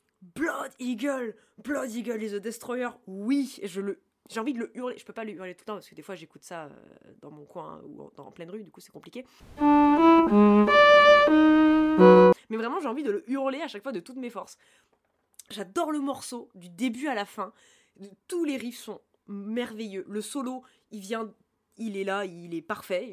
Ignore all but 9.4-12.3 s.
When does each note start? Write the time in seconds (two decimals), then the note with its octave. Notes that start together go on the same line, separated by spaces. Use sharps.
9.60 D4
10.00 E4
10.30 G#3
10.70 D5
11.31 D#4
11.98 F#3 B4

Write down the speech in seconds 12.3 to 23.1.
Mais vraiment, j'ai envie de le hurler à chaque fois de toutes mes forces. J'adore le morceau du début à la fin. Tous les riffs sont merveilleux. Le solo, il vient, il est là, il est parfait.